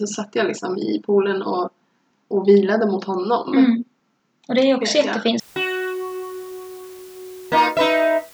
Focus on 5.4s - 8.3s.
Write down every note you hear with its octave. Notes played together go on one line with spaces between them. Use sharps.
F#4
A#3 D#4 F4
D#4 B4 E5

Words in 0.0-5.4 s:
så satt jag liksom i poolen och, och vilade mot honom. Mm. Och det är också Vet jag. jättefint,